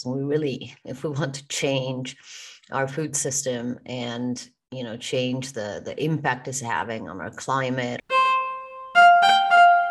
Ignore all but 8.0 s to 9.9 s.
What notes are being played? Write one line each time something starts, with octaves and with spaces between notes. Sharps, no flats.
C5
F5
G5
F5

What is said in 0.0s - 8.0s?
We really, if we want to change our food system and you know change the the impact it's having on our climate,